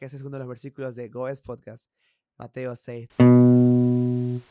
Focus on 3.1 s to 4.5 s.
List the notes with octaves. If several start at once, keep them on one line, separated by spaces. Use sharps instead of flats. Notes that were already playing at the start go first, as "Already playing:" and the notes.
B2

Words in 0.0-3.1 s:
que ese es uno de los versículos de Goes Podcast, Mateo 6,